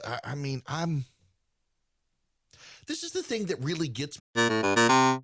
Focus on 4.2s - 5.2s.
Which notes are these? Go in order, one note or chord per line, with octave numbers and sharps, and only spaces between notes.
A#2
A2
G2
A#2
C3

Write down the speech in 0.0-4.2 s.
I, I mean, I'm this is the thing that really gets